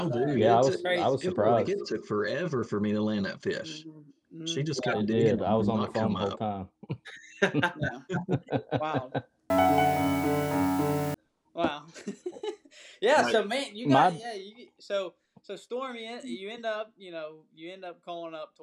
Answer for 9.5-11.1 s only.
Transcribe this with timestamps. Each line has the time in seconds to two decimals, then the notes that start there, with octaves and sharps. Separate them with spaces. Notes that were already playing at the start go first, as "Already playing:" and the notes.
Already playing: F#2 E5
9.58 F#5
9.69 D3
9.78 F#5
9.96 F#2
10.24 D3
10.51 F#2
10.79 D3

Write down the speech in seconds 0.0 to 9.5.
was, Oh, uh, dude, Yeah, I it's- was I was It, surprised. it took forever for me to land that fish. mhm, mhm. She just I kept did. digging. I was on the phone the whole time. Wow.